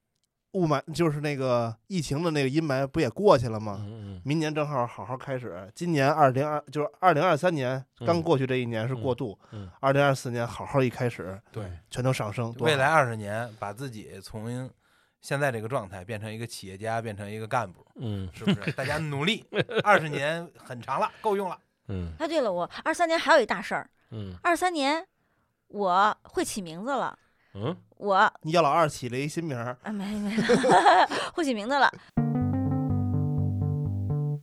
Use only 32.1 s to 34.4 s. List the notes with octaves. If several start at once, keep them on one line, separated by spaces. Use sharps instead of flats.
D3 A#3
B3
G2
C4
D3
C4
G2 B3
D3
G2
D3
G2
D3